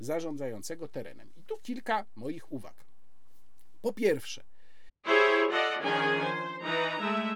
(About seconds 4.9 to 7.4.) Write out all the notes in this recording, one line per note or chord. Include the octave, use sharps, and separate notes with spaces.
E4 G4 G#4 C5 C#5 E5
F4 A4 D5 D#5 F#5
D#3 F3 C#4 D4 G#4 G#5
C5
E3 D#4 B4 A#5
G#3 A3 E5